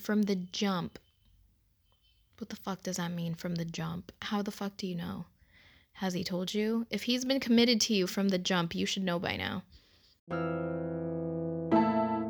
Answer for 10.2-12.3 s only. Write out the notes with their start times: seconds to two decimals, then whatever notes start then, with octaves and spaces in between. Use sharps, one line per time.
10.30 F2 E3 E6 F6
11.72 A#2 A3 E4 A5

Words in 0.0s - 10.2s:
from the jump. What the fuck does that mean from the jump? How the fuck do you know? Has he told you? If he's been committed to you from the jump, you should know by now.